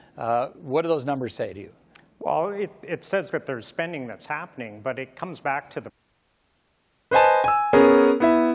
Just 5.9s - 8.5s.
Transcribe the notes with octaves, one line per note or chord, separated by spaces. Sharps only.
B4 C5 D#5 G#5 A5
G#5 E6
B3 C#4 G#4 A#4
B3 E4 E5